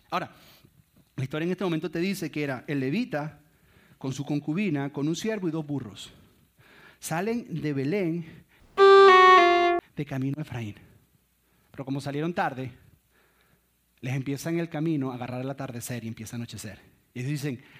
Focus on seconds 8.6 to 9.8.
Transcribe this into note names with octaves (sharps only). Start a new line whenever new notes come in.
G4
F#4
F4